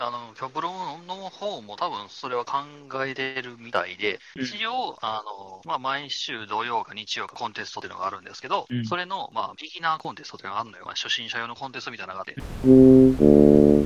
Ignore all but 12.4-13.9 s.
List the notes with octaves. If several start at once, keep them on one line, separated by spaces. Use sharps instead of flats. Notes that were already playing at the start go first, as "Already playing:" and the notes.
C3
D2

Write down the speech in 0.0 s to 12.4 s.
あの、キョプロの方も多分それは考えてるみたいで、うん一応、あの、まあ、毎週土曜か日曜かコンテストっていうのがあるんですけど、うんそれの、まあ、ビギナーコンテストっていうのがあるのよ。まあ、初心者用のコンテストみたいなのがあって。